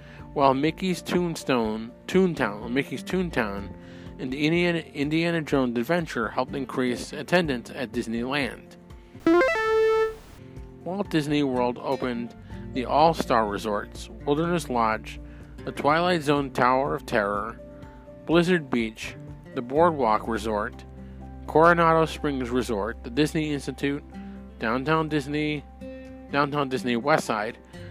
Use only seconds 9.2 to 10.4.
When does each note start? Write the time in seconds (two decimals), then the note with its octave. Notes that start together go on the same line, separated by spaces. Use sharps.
9.26 E4
9.34 F4
9.41 C5
9.48 E5
9.55 A4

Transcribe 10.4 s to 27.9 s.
Walt Disney World opened the All Star Resorts, Wilderness Lodge, the Twilight Zone Tower of Terror, Blizzard Beach, the Boardwalk Resort, Coronado Springs Resort, the Disney Institute, Downtown Disney, Downtown Disney Westside,